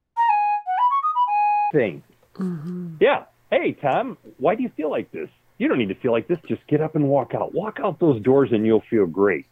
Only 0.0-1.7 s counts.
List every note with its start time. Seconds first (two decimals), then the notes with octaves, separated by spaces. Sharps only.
0.17 A#5
0.29 G#5
0.67 F#5
0.78 B5
0.90 C#6
1.03 D#6
1.15 B5
1.27 G#5